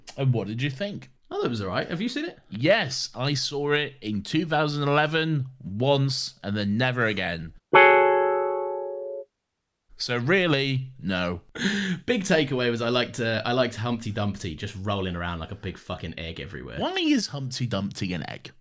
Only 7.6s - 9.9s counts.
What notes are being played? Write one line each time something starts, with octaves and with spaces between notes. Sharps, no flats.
F#4 G#4 A4 C#5 G#5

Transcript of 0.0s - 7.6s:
And what did you think? Thought it was alright. Have you seen it? Yes, I saw it in 2011 once and then never again.